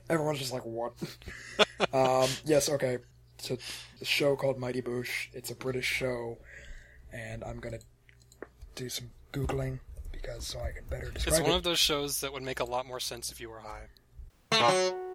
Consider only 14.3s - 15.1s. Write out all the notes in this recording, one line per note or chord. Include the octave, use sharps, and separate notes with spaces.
A3
A#2
F#3